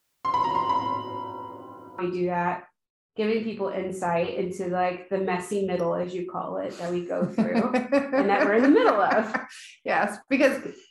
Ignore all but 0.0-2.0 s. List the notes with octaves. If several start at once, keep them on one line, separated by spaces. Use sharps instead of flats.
C6
B5
A#5
C6
B5